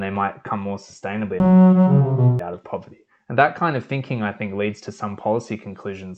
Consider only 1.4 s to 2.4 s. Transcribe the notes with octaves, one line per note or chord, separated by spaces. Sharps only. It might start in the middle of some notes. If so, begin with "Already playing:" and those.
Already playing: F#3
F#3
C#3
C3
B2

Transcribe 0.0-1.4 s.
they might come more sustainably